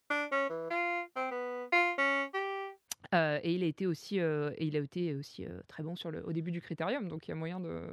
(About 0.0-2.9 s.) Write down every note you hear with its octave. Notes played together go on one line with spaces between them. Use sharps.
D4
C#4
E3
F4
C4
B3
F4
C#4
G4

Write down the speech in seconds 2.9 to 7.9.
Euh, et il a été aussi, euh, et il a été aussi euh, très bon sur le, au début du critérium, donc il y a moyen de